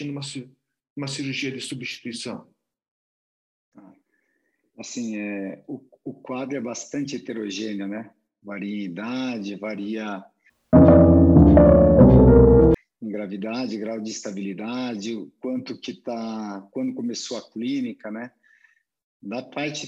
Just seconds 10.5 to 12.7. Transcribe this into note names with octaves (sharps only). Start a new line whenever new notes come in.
F2 C#3 E3 D#5
D5
D2 D3 F3
D5
C#5
C2 B2 C5
A4
A#4
E3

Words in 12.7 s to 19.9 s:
em gravidade, grau de estabilidade, quanto que tá, quando começou a clínica, né? Da parte